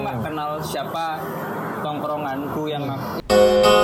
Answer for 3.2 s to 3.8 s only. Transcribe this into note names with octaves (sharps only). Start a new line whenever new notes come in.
G#2 F#4
G#3 F#4